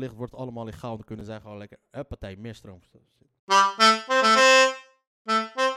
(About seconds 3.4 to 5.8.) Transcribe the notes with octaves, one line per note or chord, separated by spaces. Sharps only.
G3
A3
C4
A3
C4
A3
C4